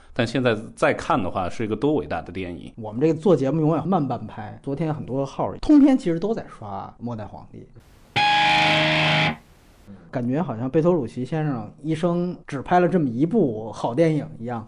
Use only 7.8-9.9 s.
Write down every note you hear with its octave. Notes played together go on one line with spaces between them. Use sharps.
D#2 G#5